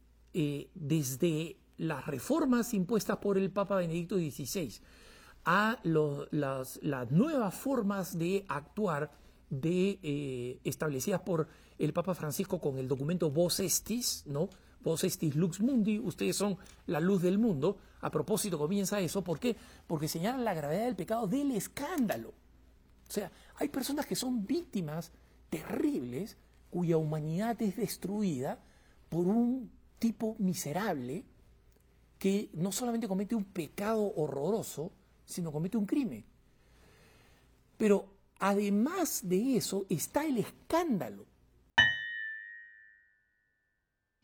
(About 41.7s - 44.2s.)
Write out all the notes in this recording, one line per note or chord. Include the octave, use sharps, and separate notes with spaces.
A6 A#6 F#7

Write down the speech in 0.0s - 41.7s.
eh, desde las reformas impuestas por el Papa Benedicto XVI a las, nuevas formas de actuar de, eh, establecidas por el Papa Francisco con el documento Vos Estis, ¿no? Vos Estis Lux Mundi, ustedes son la luz del mundo. A propósito comienza eso, ¿por qué? Porque señalan la gravedad del pecado del escándalo. O sea, hay personas que son víctimas terribles cuya humanidad es destruida por un tipo miserable que no solamente comete un pecado horroroso, sino comete un crimen. Pero además de eso está el escándalo.